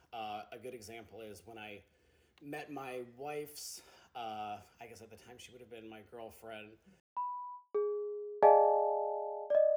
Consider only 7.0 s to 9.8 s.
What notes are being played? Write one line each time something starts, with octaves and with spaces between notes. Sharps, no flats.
B5
G#4
G#4 D5 D#5 F5 G#5 A5
D5 D#5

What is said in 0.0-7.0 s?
Uh, a good example is when I met my wife's, uh, I guess at the time she would have been my girlfriend,